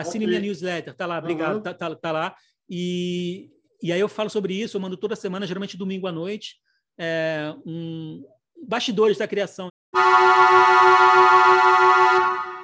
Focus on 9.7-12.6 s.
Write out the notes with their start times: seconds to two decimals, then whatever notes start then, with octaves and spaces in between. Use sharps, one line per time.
9.95 F#4 A5 B5 C#6 D#6 F6